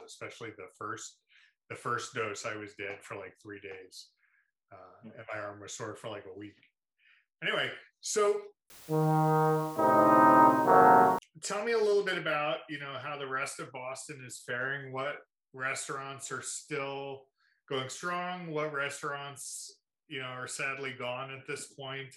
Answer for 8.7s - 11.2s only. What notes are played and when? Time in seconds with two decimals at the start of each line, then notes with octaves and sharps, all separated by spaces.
8.90 D#3
9.77 D2 A2 C3 C4 D#4
10.64 A#1 D#2 C3 F#3 A3 A#3